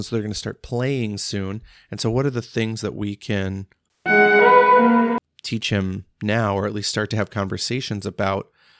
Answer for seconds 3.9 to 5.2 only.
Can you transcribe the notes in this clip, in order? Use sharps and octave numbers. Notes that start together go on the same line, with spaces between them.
G#3 F#5
B4
A#3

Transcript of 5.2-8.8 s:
teach him now, or at least start to have conversations about